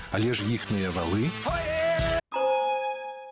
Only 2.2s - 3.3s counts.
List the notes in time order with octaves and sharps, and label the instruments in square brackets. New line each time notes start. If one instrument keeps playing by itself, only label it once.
[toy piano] C5 A#5 D#6 [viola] G#5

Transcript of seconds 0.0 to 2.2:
але ж іхныя валы?